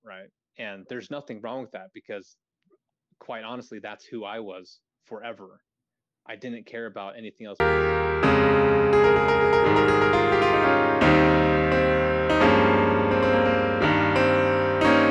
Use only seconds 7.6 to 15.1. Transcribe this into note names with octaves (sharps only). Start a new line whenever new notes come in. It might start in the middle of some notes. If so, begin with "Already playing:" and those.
Already playing: D#2 D#3 G3 F4 G4 G#4 A#4
F2 C#3 G#3
G#4
A#4
G#4
A#4
G#4
A#4
G#2 D#3 G3 G#4
A#4
G#4
A#4
F4 G#4
G4
F4
D#4
C#4 F4
D#2 D#3 G3 C4 D#4
C4
D#4
G2 F3 G#3 A#3 C#4
C4
C4
A#3
A#3
G2 D#3 G3
C4
D#4
A#3 C#4